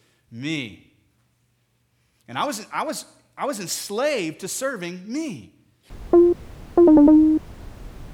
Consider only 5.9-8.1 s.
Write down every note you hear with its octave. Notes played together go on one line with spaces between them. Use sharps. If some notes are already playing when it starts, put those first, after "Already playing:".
F4
F4
D#4
D4
D#4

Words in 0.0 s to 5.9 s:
Me. And I was, I was, I was enslaved to serving me.